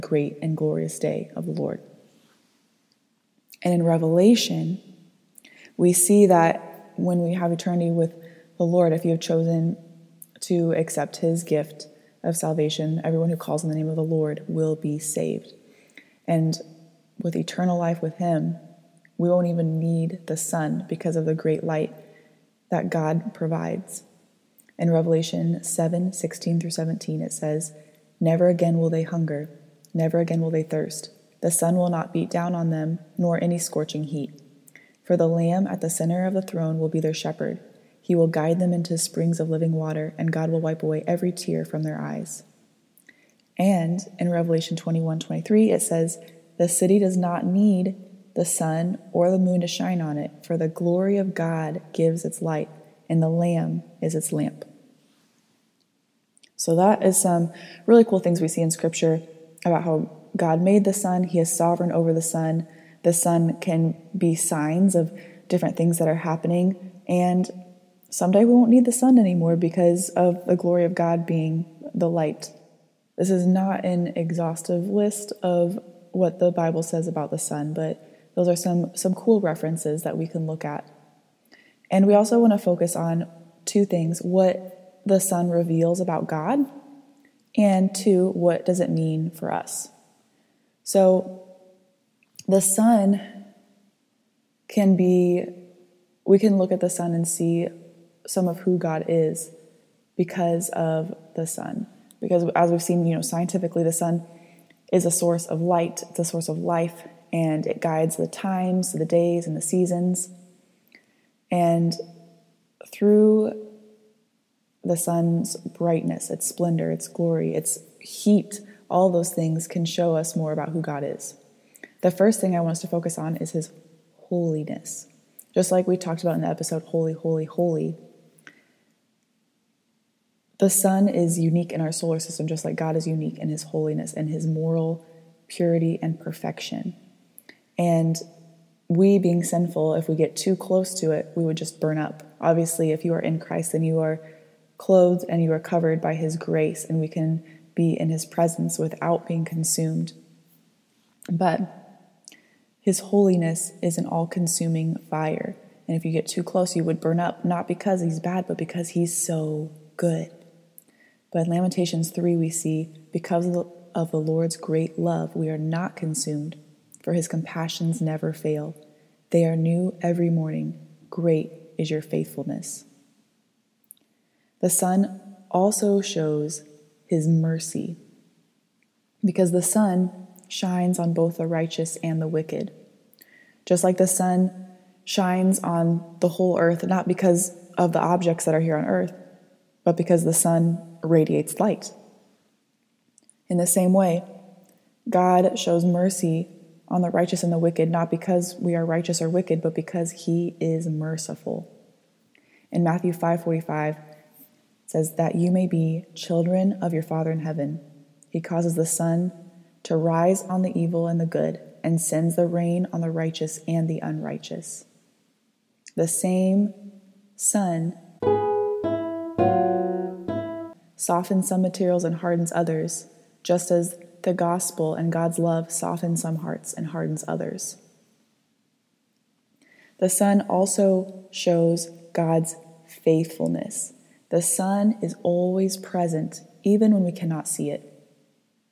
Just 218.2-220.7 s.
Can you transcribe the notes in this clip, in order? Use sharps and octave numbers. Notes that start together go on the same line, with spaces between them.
G#4 B4
E4
F#3 B3 F4
E4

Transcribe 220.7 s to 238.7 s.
softens some materials and hardens others, just as the gospel and God's love soften some hearts and hardens others. The sun also shows God's faithfulness. The sun is always present, even when we cannot see it.